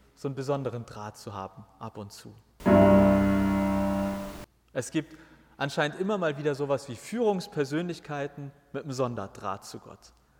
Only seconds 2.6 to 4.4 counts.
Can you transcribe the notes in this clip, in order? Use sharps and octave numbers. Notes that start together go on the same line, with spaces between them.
C2 G2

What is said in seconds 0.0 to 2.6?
so einen besonderen Draht zu haben, ab und zu.